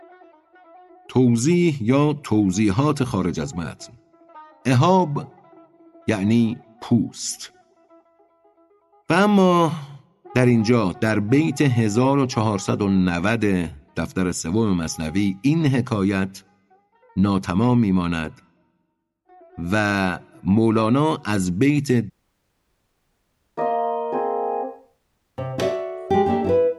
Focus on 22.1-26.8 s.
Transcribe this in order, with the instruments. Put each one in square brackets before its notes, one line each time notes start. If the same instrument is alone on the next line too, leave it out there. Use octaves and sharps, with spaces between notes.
[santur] A#3 D#5 F5 C6
C4 G#4
[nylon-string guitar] C3
E4 F#4 A4 C5 D5 E5
G#3 G4
A3 A#3 D4 G4
E4 A#4 B4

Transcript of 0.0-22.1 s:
توضیح یا توضیحات خارج از متن. اهاب یعنی پوست. و اما در اینجا در بیت 1490 دفتر سوم مصنوی این حکایت ناتمام میماند و مولانا از بیت